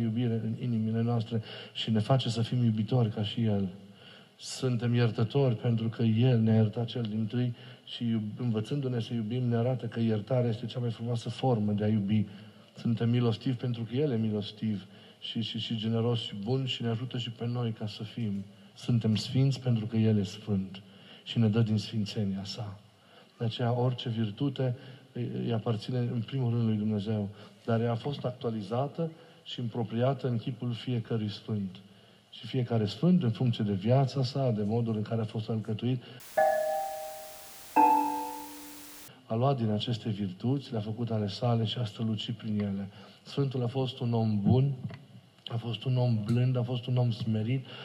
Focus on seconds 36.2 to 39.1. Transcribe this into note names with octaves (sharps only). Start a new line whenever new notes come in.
D#5 E5 F#5 G5
D4 B4 F#5 A5 A#5